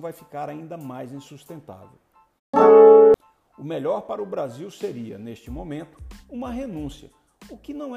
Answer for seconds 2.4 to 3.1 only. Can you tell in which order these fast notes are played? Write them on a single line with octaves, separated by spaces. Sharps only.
C#4 A4 G#3 F#4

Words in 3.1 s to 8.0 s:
O melhor para o Brasil seria, neste momento, uma renúncia, o que não